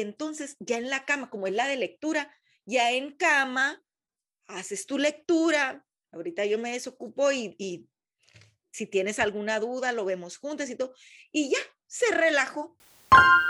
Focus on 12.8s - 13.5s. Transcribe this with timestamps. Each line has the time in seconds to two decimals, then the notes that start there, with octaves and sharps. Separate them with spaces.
13.12 C6
13.15 G6
13.17 F6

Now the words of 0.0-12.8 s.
entonces ya en la cama, como es la de lectura, ya en cama, haces tu lectura. Ahorita yo me desocupo y, y si tienes alguna duda, lo vemos juntos y todo. Y ya se relajó,